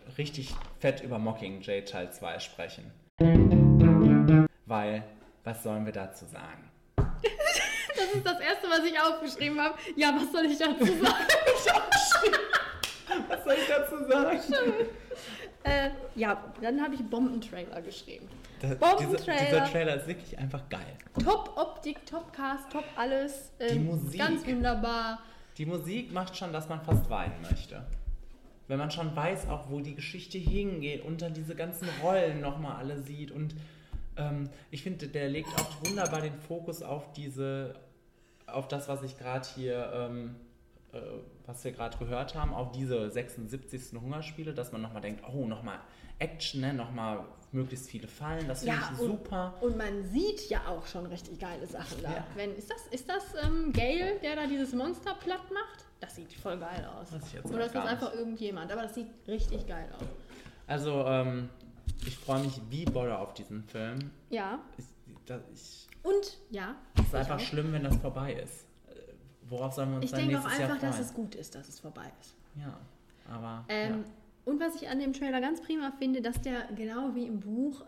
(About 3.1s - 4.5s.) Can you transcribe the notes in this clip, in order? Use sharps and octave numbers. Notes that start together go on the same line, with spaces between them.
E3
A#1 G2 B2
C#2 G#2 F3
G#2 E3
D3 E3 A3
D#3